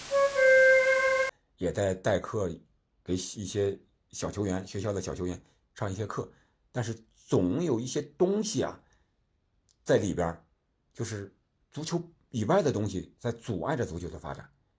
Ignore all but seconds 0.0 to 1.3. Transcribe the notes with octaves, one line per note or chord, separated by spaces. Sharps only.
C#5
C5